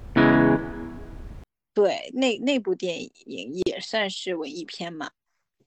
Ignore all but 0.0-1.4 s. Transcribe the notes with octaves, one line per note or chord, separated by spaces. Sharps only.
E2 C#3 E3 G#3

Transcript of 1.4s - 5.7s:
对，那那部电影也算是文艺片嘛，